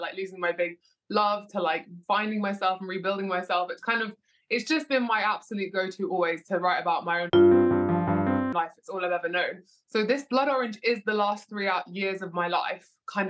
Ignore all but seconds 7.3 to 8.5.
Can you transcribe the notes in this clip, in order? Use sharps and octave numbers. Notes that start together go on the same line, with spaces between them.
G2 F4
C4
G2
F3
G2
C4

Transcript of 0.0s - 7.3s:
like losing my big love, to like finding myself and rebuilding myself. It's kind of, it's just been my absolute go-to always to write about my own